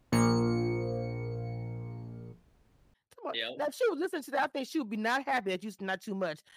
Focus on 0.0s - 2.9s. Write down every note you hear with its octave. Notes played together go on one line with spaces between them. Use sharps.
A#1 F3 A#3 C#7